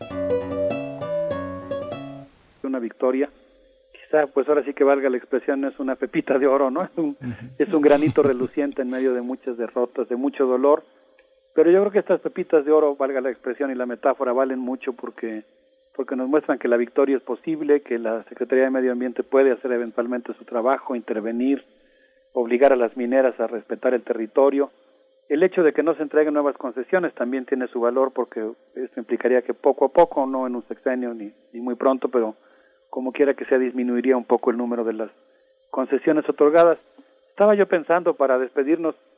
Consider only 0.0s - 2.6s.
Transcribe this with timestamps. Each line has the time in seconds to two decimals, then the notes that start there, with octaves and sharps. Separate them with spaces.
0.01 E5
0.10 F#2 D5
0.30 B4
0.41 F#2
0.51 D5
0.70 C#3 E5
1.01 E3 D5
1.31 F#2 C#5
1.61 F#2
1.71 C#5
1.82 D5
1.91 C#3 E5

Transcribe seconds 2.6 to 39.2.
una victoria, quizá pues ahora sí que valga la expresión, es una pepita de oro, ¿no? Es un, es un granito reluciente en medio de muchas derrotas, de mucho dolor, pero yo creo que estas pepitas de oro, valga la expresión y la metáfora, valen mucho porque porque nos muestran que la victoria es posible, que la Secretaría de Medio Ambiente puede hacer eventualmente su trabajo, intervenir, obligar a las mineras a respetar el territorio. El hecho de que no se entreguen nuevas concesiones también tiene su valor porque esto implicaría que poco a poco, no en un sexenio ni, ni muy pronto, pero como quiera que sea, disminuiría un poco el número de las concesiones otorgadas. Estaba yo pensando para despedirnos,